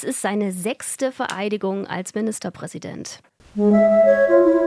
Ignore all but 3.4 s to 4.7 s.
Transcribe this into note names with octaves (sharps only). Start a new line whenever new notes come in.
G#3
E5
E5
C#5
F4
E4